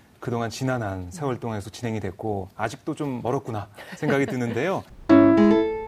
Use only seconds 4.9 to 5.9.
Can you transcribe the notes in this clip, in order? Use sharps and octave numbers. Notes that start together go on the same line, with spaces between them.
G#2 C#4 E4
G#3
A4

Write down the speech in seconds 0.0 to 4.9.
그동안 지난한 세월 동안에서 진행이 됐고 아직도 좀 멀었구나 생각이 드는데요.